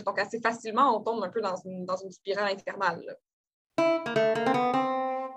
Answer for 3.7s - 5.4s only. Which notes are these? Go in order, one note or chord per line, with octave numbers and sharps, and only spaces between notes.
E4
A#3
A3
A#3
C4
B3
C4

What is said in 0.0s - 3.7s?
Donc, assez facilement, on tombe un peu dans une, dans une spirale infernale.